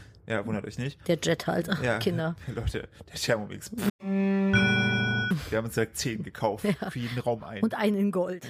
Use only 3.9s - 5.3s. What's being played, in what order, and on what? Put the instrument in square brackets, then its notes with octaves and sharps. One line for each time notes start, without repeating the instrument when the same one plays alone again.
[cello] G3
[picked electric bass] A#2 G#3 [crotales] F#6 D7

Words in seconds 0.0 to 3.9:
Ja, wundert euch nicht. Der Jet halt, Ja, Kinder. Leute, der Thermomix,